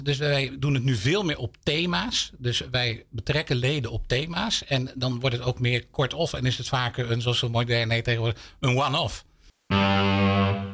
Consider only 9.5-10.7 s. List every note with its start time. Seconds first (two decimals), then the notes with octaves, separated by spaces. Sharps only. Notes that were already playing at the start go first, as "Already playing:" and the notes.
9.71 G2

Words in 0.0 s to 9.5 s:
Dus wij doen het nu veel meer op thema's. Dus wij betrekken leden op thema's. En dan wordt het ook meer kort-off. En is het vaker een, zoals zo modern heet tegenwoordig, een one-off.